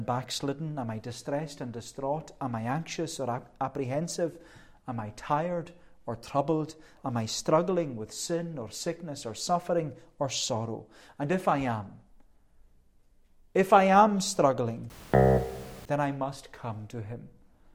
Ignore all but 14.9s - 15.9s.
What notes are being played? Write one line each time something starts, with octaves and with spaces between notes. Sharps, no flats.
C2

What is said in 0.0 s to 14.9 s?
backslidden? Am I distressed and distraught? Am I anxious or apprehensive? Am I tired or troubled? Am I struggling with sin or sickness or suffering or sorrow? And if I am, if I am struggling,